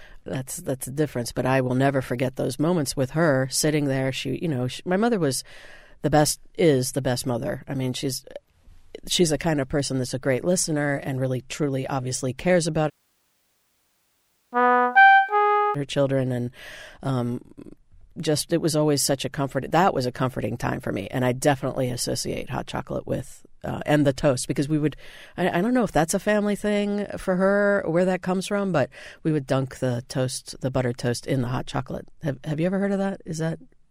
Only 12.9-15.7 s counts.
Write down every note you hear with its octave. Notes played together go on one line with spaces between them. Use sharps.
B3
G5
G#4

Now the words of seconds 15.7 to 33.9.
her children and um, just it was always such a comfort that was a comforting time for me and i definitely associate hot chocolate with uh, and the toast because we would I, I don't know if that's a family thing for her or where that comes from but we would dunk the toast the buttered toast in the hot chocolate have, have you ever heard of that is that